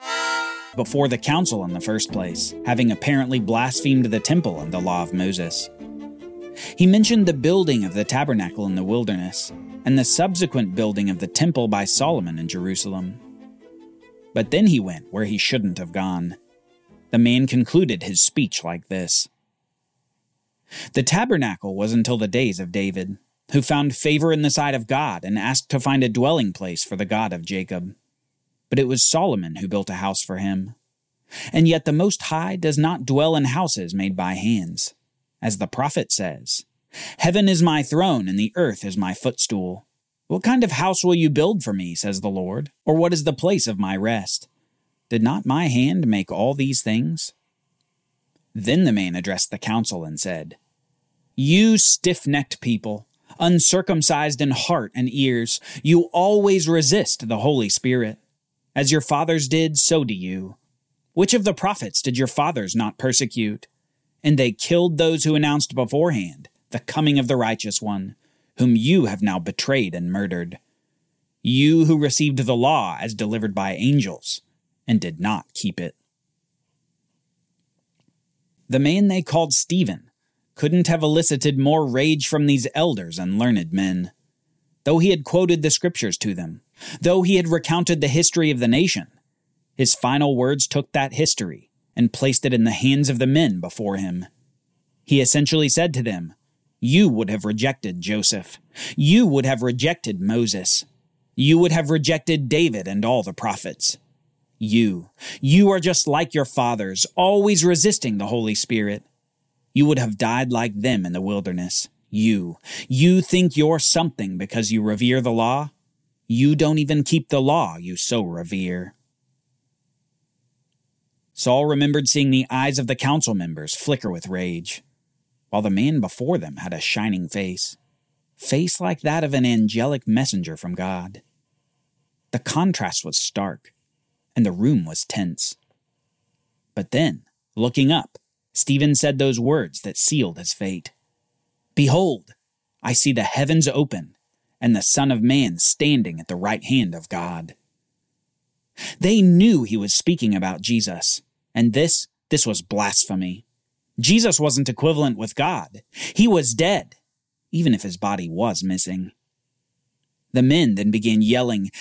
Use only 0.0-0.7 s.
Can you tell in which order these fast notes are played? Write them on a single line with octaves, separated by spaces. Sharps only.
C4 E4 A#4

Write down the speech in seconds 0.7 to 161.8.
before the council in the first place, having apparently blasphemed the temple and the law of Moses. He mentioned the building of the tabernacle in the wilderness and the subsequent building of the temple by Solomon in Jerusalem. But then he went where he shouldn't have gone. The man concluded his speech like this The tabernacle was until the days of David, who found favor in the sight of God and asked to find a dwelling place for the God of Jacob. But it was Solomon who built a house for him. And yet the Most High does not dwell in houses made by hands. As the prophet says, Heaven is my throne and the earth is my footstool. What kind of house will you build for me, says the Lord? Or what is the place of my rest? Did not my hand make all these things? Then the man addressed the council and said, You stiff necked people, uncircumcised in heart and ears, you always resist the Holy Spirit. As your fathers did, so do you. Which of the prophets did your fathers not persecute? And they killed those who announced beforehand the coming of the righteous one, whom you have now betrayed and murdered. You who received the law as delivered by angels and did not keep it. The man they called Stephen couldn't have elicited more rage from these elders and learned men. Though he had quoted the scriptures to them, though he had recounted the history of the nation, his final words took that history and placed it in the hands of the men before him. He essentially said to them, You would have rejected Joseph. You would have rejected Moses. You would have rejected David and all the prophets. You. You are just like your fathers, always resisting the Holy Spirit. You would have died like them in the wilderness. You. You think you're something because you revere the law? You don't even keep the law you so revere. Saul remembered seeing the eyes of the council members flicker with rage, while the man before them had a shining face, face like that of an angelic messenger from God. The contrast was stark and the room was tense. But then, looking up, Stephen said those words that sealed his fate Behold, I see the heavens open, and the Son of Man standing at the right hand of God. They knew he was speaking about Jesus, and this, this was blasphemy. Jesus wasn't equivalent with God. He was dead, even if his body was missing. The men then began yelling